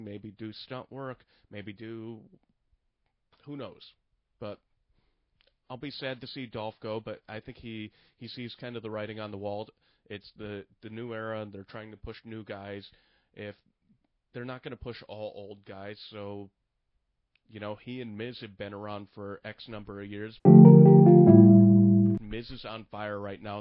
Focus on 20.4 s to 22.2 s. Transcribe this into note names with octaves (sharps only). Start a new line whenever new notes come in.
D3 F3 A3 G4
A#4
G4
F4
A2 G3 E4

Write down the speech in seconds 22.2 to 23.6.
Miz is on fire right now.